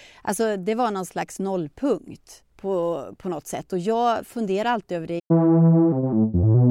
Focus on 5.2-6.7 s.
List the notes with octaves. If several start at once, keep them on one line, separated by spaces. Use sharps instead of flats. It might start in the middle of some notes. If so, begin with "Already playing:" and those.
E3
C3
C3
A2
F2
A2
B2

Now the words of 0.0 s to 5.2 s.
Alltså, det var någon slags nollpunkt. På, på något sätt. Och jag funderar alltid över det.